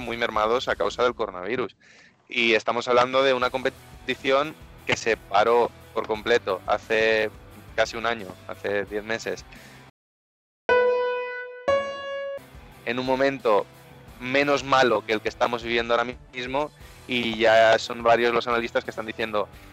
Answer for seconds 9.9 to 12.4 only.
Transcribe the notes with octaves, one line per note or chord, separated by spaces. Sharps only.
B4
C#5